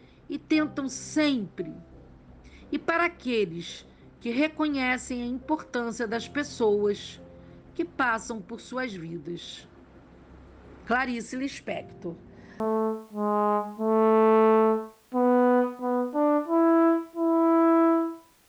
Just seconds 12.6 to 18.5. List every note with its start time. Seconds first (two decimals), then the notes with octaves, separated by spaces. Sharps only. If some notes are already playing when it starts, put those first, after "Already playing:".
Already playing: A3
13.13 G#3
13.80 A3
15.15 B3
15.81 B3
16.14 D4
16.48 E4
17.16 E4